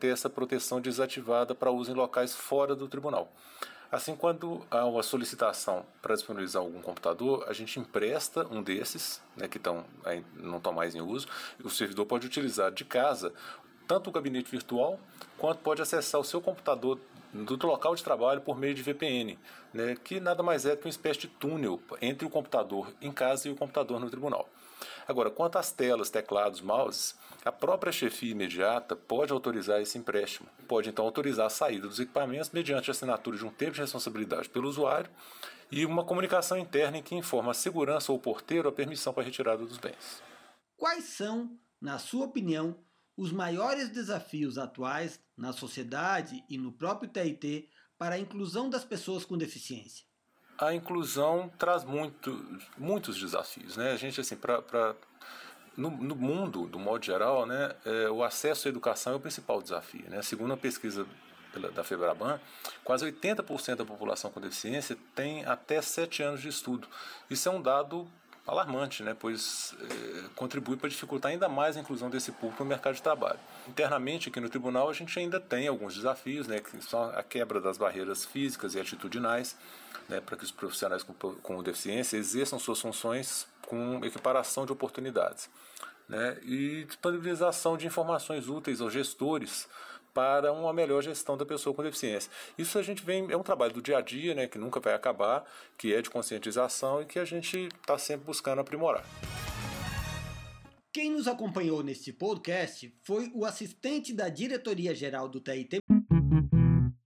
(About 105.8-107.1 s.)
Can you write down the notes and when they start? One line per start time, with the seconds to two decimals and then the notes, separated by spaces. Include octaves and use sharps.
105.90 G#3 B3
106.10 C#2 C#3 E3
106.31 D#3
106.52 C#2 B2 E3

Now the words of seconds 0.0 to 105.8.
ter essa proteção desativada para uso em locais fora do tribunal. Assim, quando há uma solicitação para disponibilizar algum computador, a gente empresta um desses, né, que tão, não estão mais em uso, o servidor pode utilizar de casa tanto o gabinete virtual, quanto pode acessar o seu computador do local de trabalho por meio de VPN, né, que nada mais é que uma espécie de túnel entre o computador em casa e o computador no tribunal. Agora, quanto às telas, teclados, mouses, a própria chefia imediata pode autorizar esse empréstimo. Pode então autorizar a saída dos equipamentos mediante a assinatura de um termo de responsabilidade pelo usuário e uma comunicação interna em que informa a segurança ou o porteiro a permissão para a retirada dos bens. Quais são, na sua opinião, os maiores desafios atuais na sociedade e no próprio TIT para a inclusão das pessoas com deficiência? A inclusão traz muito, muitos desafios, né? A gente assim para no, no, mundo, do modo geral, né, é, o acesso à educação é o principal desafio. Né? Segundo a pesquisa pela, da FEBRABAN, quase 80% da população com deficiência tem até 7 anos de estudo. Isso é um dado alarmante, né, pois é, contribui para dificultar ainda mais a inclusão desse público no mercado de trabalho. Internamente, aqui no tribunal, a gente ainda tem alguns desafios, né, que são a quebra das barreiras físicas e atitudinais, né, para que os profissionais com, com deficiência exerçam suas funções com equiparação de oportunidades. né, e disponibilização de informações úteis aos gestores para uma melhor gestão da pessoa com deficiência. Isso a gente vem, é um trabalho do dia a dia, né, que nunca vai acabar, que é de conscientização e que a gente está sempre buscando aprimorar. Quem nos acompanhou neste podcast foi o assistente da Diretoria-Geral do TIT